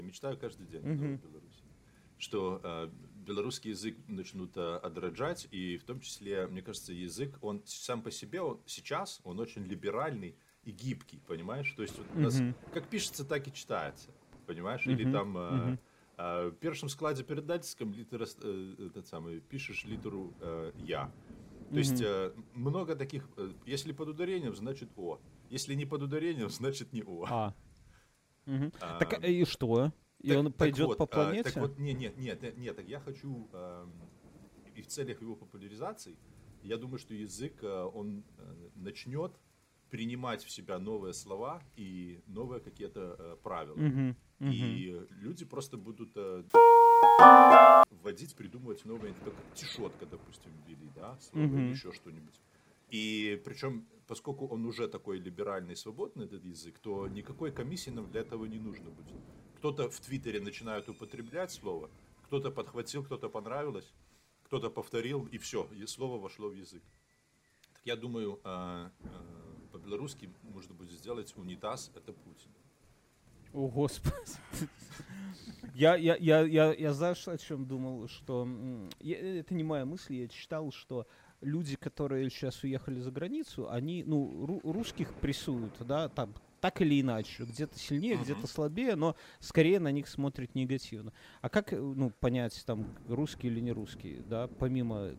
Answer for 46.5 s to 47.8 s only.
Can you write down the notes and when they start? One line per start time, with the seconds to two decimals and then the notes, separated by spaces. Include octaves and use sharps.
46.54 A#4
47.03 G#5
47.19 B3 C4 D5
47.50 C5 E5 F5